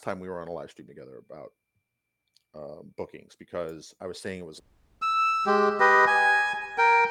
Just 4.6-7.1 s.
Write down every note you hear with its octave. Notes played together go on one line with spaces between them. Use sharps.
E6
G#3 G4
G4 B4 D#5
G#5
A#4 G5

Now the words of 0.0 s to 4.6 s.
time we were on a live stream together about uh, bookings because i was saying it was